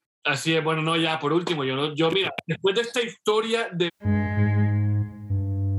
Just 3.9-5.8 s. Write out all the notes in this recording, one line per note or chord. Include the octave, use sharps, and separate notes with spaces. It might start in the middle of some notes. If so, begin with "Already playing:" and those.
G2 G#3
G#2
G2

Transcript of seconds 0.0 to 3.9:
Así es, bueno, no, ya por último, yo, yo mira, después de esta historia de